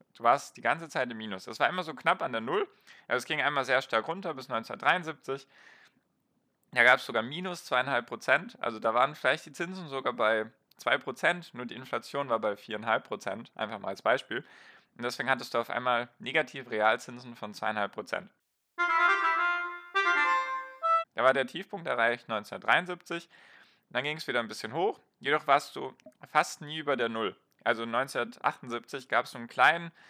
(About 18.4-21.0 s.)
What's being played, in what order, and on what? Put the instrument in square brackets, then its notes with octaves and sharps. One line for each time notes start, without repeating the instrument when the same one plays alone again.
[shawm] F4
E4
F4
G4
E4
F4
G4
F4
D4
C5
E5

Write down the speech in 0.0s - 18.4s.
Du warst die ganze Zeit im Minus. Das war immer so knapp an der Null. Also es ging einmal sehr stark runter bis 1973. Da gab es sogar minus zweieinhalb Prozent. Also da waren vielleicht die Zinsen sogar bei 2 Prozent, nur die Inflation war bei 4,5 Prozent, einfach mal als Beispiel. Und deswegen hattest du auf einmal negative Realzinsen von 2,5 Prozent.